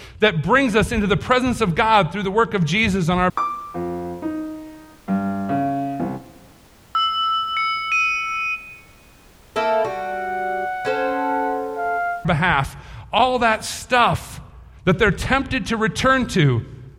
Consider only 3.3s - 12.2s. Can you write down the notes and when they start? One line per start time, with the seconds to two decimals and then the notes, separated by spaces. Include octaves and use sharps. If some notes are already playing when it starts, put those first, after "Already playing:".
3.37 D6
3.74 F2
4.22 D#4
5.08 G2
5.49 C#3
6.00 C2
6.95 E6
7.57 C#7
7.92 D#7
9.56 A#3 E4 A4
9.85 G3 F#4 F#5
10.85 C#4 A4 C5
11.77 F5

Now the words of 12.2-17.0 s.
behalf. All that stuff that they're tempted to return to